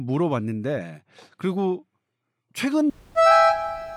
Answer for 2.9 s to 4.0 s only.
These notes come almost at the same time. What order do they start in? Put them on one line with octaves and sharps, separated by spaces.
E5 E6 G5 G#5